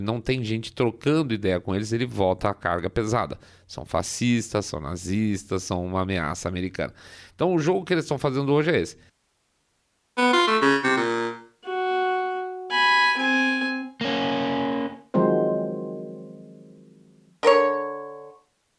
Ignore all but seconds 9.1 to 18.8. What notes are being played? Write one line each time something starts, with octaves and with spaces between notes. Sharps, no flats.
B3
F4
A3
C#3
C3
A#2
F#4
G#5 B5
C4 G#5
A#3 C#4
D#3 F3 F#3 G#3 C4 C5
D3 A#4 C5 C#5